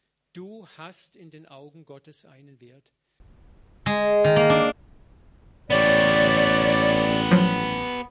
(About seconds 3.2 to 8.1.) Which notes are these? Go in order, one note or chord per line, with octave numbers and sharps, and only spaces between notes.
G#3
D#3
A#3
D4
A1 B3 G4 C#5 D5
F3 F#3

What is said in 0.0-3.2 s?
du hast in den Augen Gottes einen Wert.